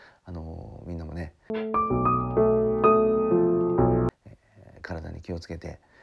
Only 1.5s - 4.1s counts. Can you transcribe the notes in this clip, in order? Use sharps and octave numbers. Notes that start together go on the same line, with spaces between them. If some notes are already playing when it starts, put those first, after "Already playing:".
Already playing: A3
D6
B1
D#6
A3
A3 D#6
F3
B1